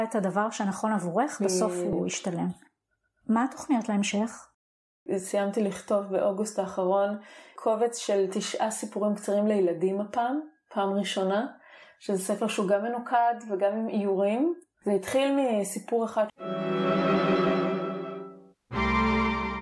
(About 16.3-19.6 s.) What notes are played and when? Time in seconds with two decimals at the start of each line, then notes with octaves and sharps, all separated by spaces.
16.43 E3 F#3 G3 C#4 G4 E5
18.72 C2 G3 A3 A#5 C6 D6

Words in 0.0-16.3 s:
את הדבר שנכון עבורך, בסוף הוא ישתלם. מה התוכניות להמשך? סיימתי לכתוב באוגוסט האחרון קובץ של תשעה סיפורים קצרים לילדים הפעם, פעם ראשונה, שזה ספר שהוא גם מנוקד וגם עם איורים. זה התחיל מסיפור אחד